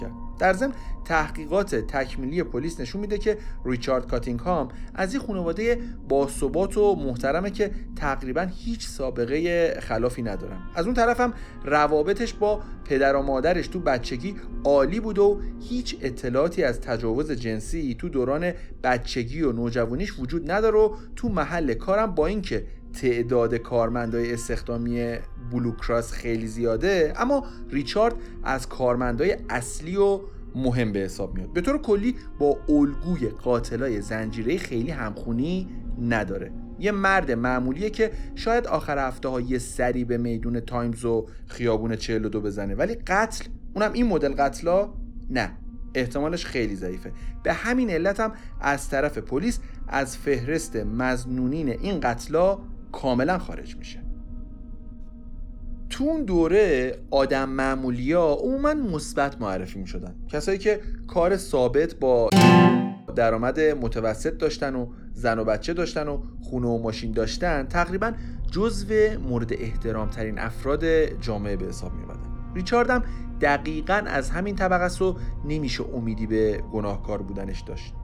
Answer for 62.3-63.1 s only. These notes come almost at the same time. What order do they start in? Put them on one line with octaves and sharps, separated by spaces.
G3 F3 B2